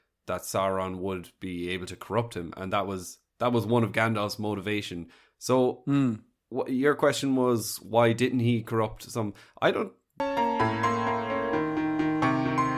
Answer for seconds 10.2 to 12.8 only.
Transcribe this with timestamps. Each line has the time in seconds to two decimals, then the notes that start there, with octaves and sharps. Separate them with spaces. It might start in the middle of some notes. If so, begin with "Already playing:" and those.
Already playing: C#4 A5
10.37 A#3 A#5
10.60 A2 B5
10.83 A#3 C6
11.07 A#3
11.30 C#4
11.53 D#3
11.77 D#3
11.99 D#3
12.22 C3 C#6
12.45 D#3
12.58 C6